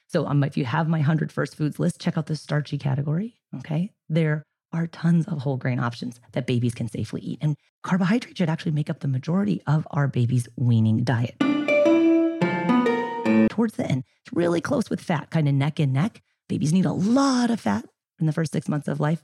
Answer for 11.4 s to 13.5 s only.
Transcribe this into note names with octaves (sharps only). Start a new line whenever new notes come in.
D4
D5
E4
F3
B3
A#4
A2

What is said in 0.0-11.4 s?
So um, if you have my 100 first foods list, check out the starchy category. Okay. There are tons of whole grain options that babies can safely eat. And carbohydrate should actually make up the majority of our baby's weaning diet.